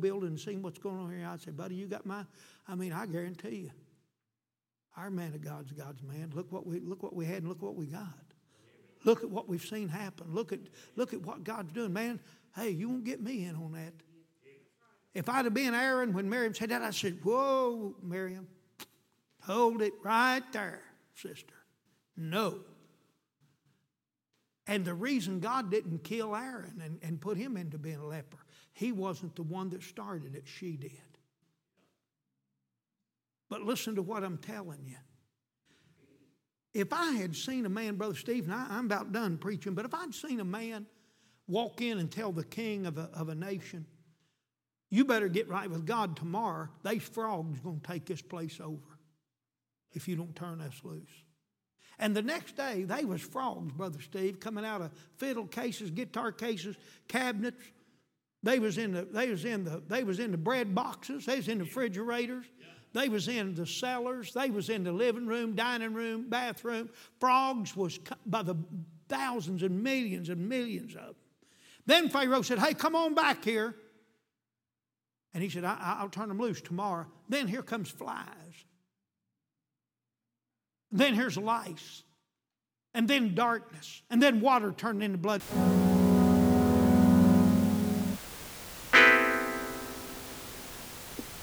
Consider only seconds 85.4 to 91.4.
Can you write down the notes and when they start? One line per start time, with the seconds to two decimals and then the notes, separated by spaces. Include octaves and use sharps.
85.51 E2 G2 F3 F#3 G#3 B3
88.93 B3 C4 E4 G4 A4 B4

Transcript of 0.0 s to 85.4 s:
building and seen what's going on here, I'd say, buddy, you got my, I mean, I guarantee you, our man of God's God's man. Look what we, look what we had and look what we got. Look at what we've seen happen. Look at, look at what God's doing. Man, hey, you won't get me in on that. If I'd have been Aaron when Miriam said that, I said, Whoa, Miriam, hold it right there, sister. No. And the reason God didn't kill Aaron and, and put him into being a leper, he wasn't the one that started it, she did. But listen to what I'm telling you. If I had seen a man, Brother Stephen, I, am about done preaching, but if I'd seen a man walk in and tell the king of a, of a nation, you better get right with God tomorrow, these frogs going to take this place over if you don't turn us loose. And the next day, they was frogs, Brother Steve, coming out of fiddle cases, guitar cases, cabinets. They was in the, they was in the, they was in the bread boxes. They was in the refrigerators. They was in the cellars. They was in the living room, dining room, bathroom. Frogs was by the thousands and millions and millions of them. Then Pharaoh said, Hey, come on back here. And he said, I, will turn them loose tomorrow. Then here comes flies. Then here's lice. And then darkness. And then water turned into blood.